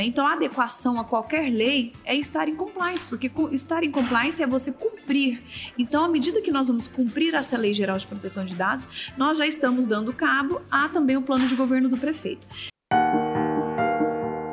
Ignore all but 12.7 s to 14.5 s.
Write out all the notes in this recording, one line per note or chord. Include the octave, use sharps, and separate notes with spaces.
D#2 F#5
D#3
D#2
D#3
D#2 F5
D#3
D#2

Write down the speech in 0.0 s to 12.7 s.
Então a adequação a qualquer lei é estar em compliance, porque estar em compliance é você cumprir. Então, à medida que nós vamos cumprir essa lei geral de proteção de dados, nós já estamos dando cabo a também o plano de governo do prefeito.